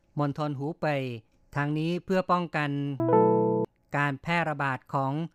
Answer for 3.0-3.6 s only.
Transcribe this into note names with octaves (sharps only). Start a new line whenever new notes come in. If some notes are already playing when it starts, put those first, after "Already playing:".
Already playing: B2 E4
B4
F#3 A3 A4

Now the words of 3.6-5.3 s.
การแพร่ระบาดของ